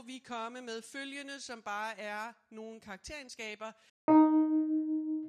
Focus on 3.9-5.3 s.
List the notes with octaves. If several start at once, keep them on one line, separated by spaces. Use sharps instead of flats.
D#4